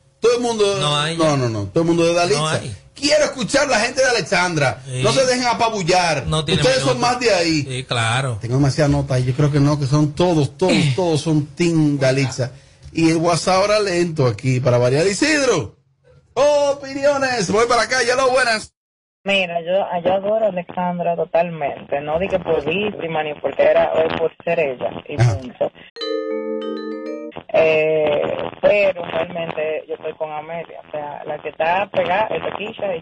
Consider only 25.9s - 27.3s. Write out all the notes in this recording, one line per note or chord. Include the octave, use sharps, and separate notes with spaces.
A#4
D#4 A4 C5
A3
D#4 G4 A#4
A4
A#3 A4 C5
A#4 D5